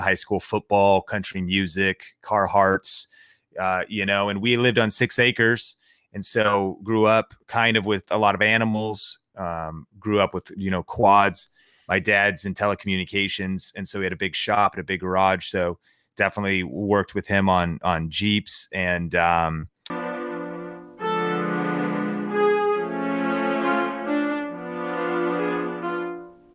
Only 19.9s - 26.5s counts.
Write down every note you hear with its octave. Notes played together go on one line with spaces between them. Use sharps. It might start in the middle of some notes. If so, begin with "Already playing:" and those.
Already playing: F3 B3 D4
D3 F3 G#3 B3 D4 A4
G#4
F3 A3 C#4
F4
D4
F3 B3 D4
F4
G#4
F4